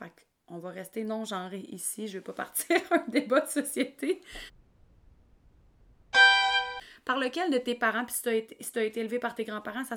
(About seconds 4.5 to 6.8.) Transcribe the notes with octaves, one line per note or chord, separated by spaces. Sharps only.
B4 G5 G6